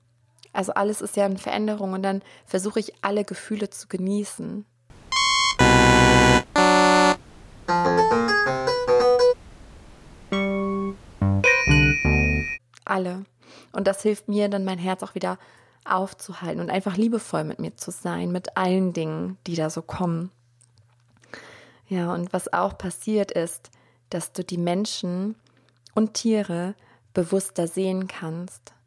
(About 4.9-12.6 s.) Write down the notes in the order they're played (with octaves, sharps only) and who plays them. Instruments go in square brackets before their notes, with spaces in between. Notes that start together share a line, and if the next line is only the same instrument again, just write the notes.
[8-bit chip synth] C6 C#6
C2 B2 B4
F#3 D4
[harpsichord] F3
F2
A4
A#2
G#4
C3
B4
B2
B3
B4
[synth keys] G3 C#6
G2
[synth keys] B4 C5 [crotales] A#6 D7 D#7
[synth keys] C2 D3 F#6
D2 B2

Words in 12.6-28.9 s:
Alle. Und das hilft mir dann mein Herz auch wieder aufzuhalten und einfach liebevoll mit mir zu sein, mit allen Dingen, die da so kommen. Ja, und was auch passiert ist, dass du die Menschen und Tiere bewusster sehen kannst.